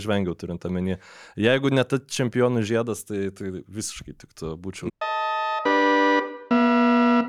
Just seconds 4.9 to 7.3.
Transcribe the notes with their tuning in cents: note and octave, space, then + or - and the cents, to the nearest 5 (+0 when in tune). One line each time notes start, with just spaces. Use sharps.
D#5 +20 A5 +0
D4 +10 G4 +0 B4 -20
B3 -40 E5 +35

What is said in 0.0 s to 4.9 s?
žvengiau turint omeny. Jeigu net čempionų žiedas, tai, tai visiškai tiktų būčiau